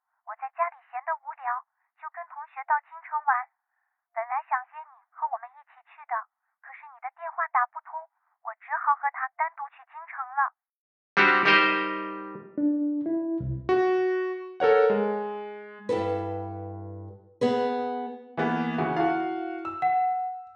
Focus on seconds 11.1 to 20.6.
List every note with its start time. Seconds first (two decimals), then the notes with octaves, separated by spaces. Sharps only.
11.17 G3 C4 D4 F#4 G4
11.45 G3 D#4 G4 A#4 C5 D#5
12.58 D4
13.06 E4
13.40 C2
13.69 F#4
14.60 A4 A#4 C#5 F#5
14.90 G#3
15.89 G2 E4 A4 B4
17.41 B3 G#4 B4
18.37 E3 A#3 B3
18.78 C#3 E3 F#4
18.96 E4 F#4 F5
19.65 E6
19.82 F#5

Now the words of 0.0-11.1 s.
我在家里闲得无聊，就跟同学到京城玩。本来想约你和我们一起去的，可是你的电话打不通，我只好和他单独去京城了。